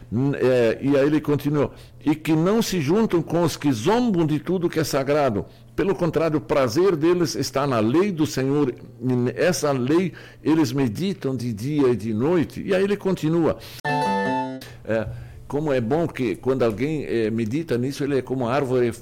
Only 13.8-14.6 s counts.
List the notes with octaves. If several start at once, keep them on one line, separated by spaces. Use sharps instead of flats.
D3 C4 A5
G2 B4
C3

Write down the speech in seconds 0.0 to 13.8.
é, e aí ele continua. E que não se juntam com os que zombam de tudo que é sagrado. Pelo contrário, o prazer deles está na lei do Senhor. Essa lei eles meditam de dia e de noite. E aí ele continua.